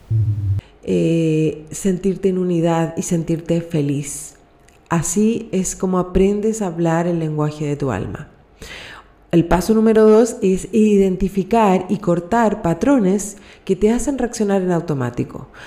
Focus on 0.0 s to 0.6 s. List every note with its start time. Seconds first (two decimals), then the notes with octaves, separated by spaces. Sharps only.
0.11 A2
0.21 G2